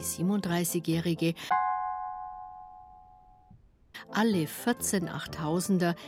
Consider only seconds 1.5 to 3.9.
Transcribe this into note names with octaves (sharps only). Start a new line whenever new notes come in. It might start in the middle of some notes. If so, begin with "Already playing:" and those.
F#5 G#5 C6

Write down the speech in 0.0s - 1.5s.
37-Jährige